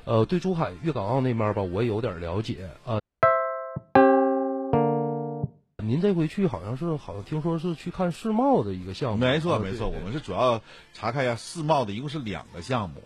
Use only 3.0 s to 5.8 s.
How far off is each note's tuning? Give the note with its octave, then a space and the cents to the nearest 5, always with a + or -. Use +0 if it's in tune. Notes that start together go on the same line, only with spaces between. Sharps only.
C5 +10 E5 +0
C4 +45 G4 +0 G#5 -45
D3 +0 A#3 +0